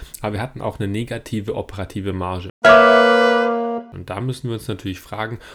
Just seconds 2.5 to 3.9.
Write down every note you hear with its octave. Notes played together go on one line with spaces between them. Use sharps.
A#3 B4 C#5 E5 D6 F6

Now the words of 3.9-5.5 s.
Und da müssen wir uns natürlich fragen,